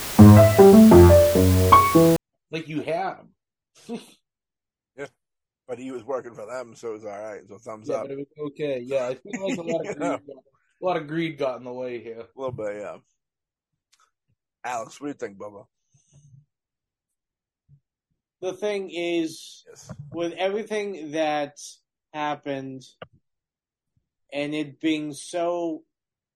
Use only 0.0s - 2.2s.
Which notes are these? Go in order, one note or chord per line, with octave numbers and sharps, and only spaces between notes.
G#2
E5
G3
A3
F2
D5
F#2
C#6
E3